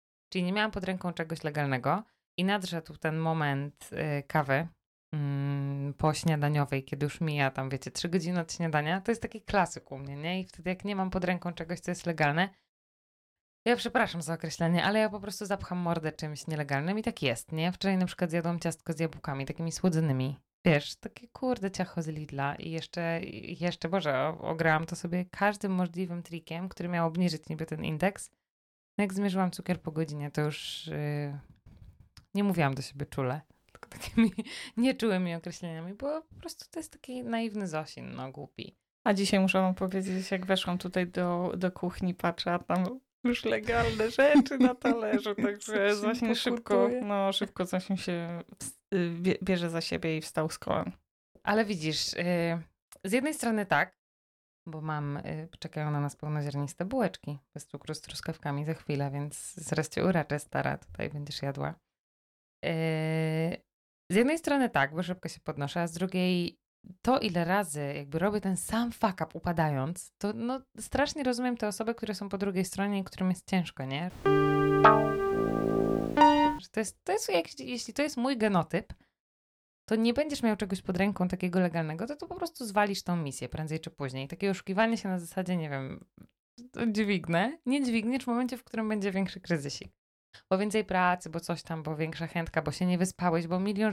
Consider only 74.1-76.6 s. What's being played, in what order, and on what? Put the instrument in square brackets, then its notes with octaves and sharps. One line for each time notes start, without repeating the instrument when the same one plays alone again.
[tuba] D3 [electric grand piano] G4
[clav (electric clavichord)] A3 D#5 G#5
[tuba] A1
[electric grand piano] D4 A#5